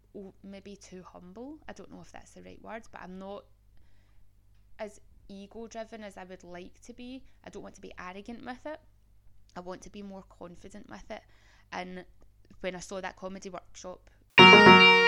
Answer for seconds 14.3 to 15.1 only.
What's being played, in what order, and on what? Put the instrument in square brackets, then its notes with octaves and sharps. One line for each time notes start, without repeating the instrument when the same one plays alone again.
[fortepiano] F#3 [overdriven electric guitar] A#4
[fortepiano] G#3
F#3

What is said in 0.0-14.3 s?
maybe too humble. I don't know if that's the right words but I'm not as ego driven as I would like to be. I don't want to be arrogant with it. I want to be more confident with it. And when I saw that comedy workshop